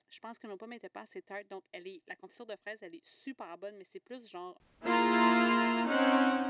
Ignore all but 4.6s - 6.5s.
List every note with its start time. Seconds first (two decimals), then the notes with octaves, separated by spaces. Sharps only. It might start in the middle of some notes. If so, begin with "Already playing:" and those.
4.83 A#3 E4 F4 G#4 A#5
5.87 C4 C#4 D#4 F#5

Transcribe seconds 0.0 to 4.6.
Je pense que nos pommes n'étaient pas assez tartes. Donc, elle est, la confiture de fraises, elle est super bonne, mais c'est plus genre